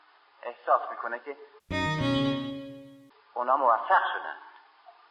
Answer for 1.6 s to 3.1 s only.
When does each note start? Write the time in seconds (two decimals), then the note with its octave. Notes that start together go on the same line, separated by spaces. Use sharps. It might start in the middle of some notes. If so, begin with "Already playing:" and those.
1.71 F#2 D#4
1.86 D#3
2.00 B2 C#4
2.16 C#3